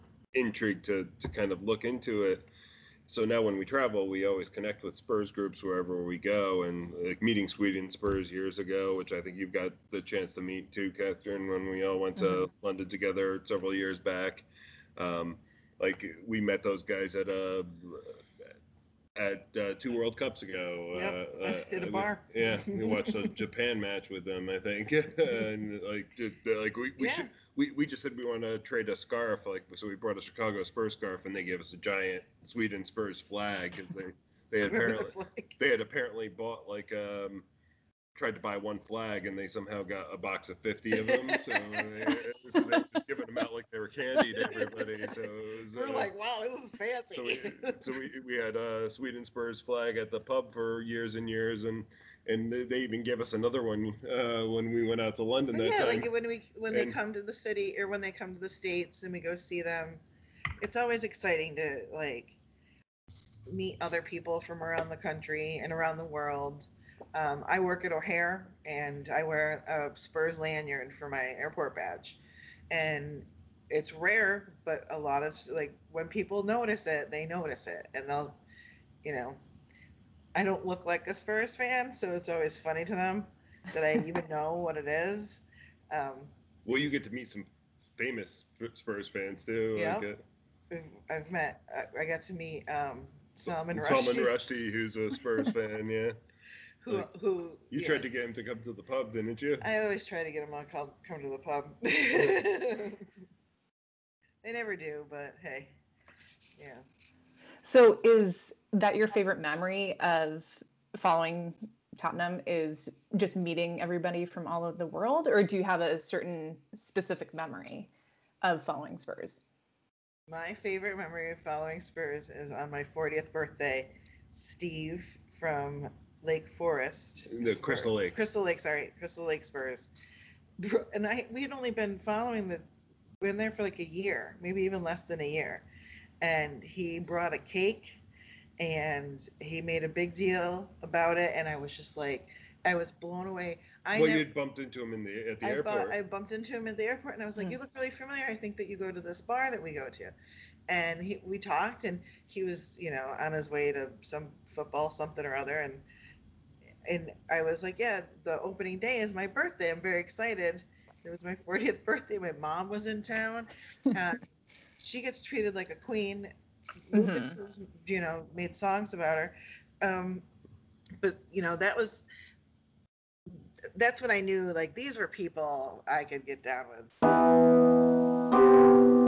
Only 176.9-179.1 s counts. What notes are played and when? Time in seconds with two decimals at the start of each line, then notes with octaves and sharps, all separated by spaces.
177.02 E3 B3 D#4
178.32 B3 C4 G4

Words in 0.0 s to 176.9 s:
intrigue to to kind of look into it. So now when we travel, we always connect with Spurs groups wherever we go, and like meeting Sweden Spurs years ago, which I think you've got the chance to meet too, Catherine, when we all went to London together several years back. Um, like we met those guys at a at uh, two World Cups ago. Yep, uh, uh, at a bar. Yeah, we watched a Japan match with them, I think, and like just, uh, like we we, Yeah. should, we we just said we want to trade a scarf, like so we brought a Chicago Spurs scarf, and they gave us a giant Sweden Spurs flag because they they had Remember the apparently they had apparently bought like um tried to buy one flag and they somehow got a box of 50 of them so they, so they were just giving them out like they were candy to everybody so it was, We're uh, like, wow, this is fancy. so we so we, we had a Sweden Spurs flag at the pub for years and years and and they even gave us another one uh, when we went out to London But that yeah, time. like when we when they come to the city or when they come to the states and we go see them, it's always exciting to like meet other people from around the country and around the world. Um, I work at O'Hare and I wear a Spurs lanyard for my airport badge, and it's rare, but a lot of like when people notice it, they notice it, and they'll, you know, I don't look like a Spurs fan, so it's always funny to them that I even know what it is. Um, well, you get to meet some famous Spurs fans too. Yeah. Like, uh, I've, I've met, I- got to meet um, Salman Salman Rushdie, Rushdie, who's a Spurs fan. Yeah, who, like, who you yeah. tried to get him to come to the pub, didn't you? I always try to get him to come, come to the pub. they never do, but hey, yeah. So is that your favorite memory of following Tottenham is just meeting everybody from all over the world or do you have a certain specific memory of following Spurs? My favorite memory of following Spurs is on my 40th birthday. Steve from Lake Forest, The Spurs- Crystal Lake. Crystal Lake, sorry, Crystal Lake Spurs. And I we had only been following the, been there for like a year, maybe even less than a year. And he brought a cake, and he made a big deal about it, and I was just like, I was blown away. I well, nev- you'd bumped into him in the at the I, bu- airport. I bumped into him at the airport and I was like, Hmm. "You look really familiar. I think that you go to this bar that we go to." And he, we talked, and he was, you know, on his way to some football something or other, and and I was like, "Yeah, the opening day is my birthday. I'm very excited. It was my 40th birthday. My mom was in town. Uh, she gets treated like a queen. Lucas has, you know, made songs about her. Um, but you know, that was that's when I knew like these were people I could get down with.